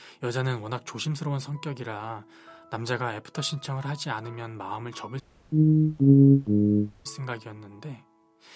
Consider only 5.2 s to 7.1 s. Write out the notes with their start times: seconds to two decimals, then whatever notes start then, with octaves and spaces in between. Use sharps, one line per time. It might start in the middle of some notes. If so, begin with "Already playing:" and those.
5.53 D#3
6.01 C#3
6.47 G#2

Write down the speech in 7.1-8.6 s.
생각이었는데,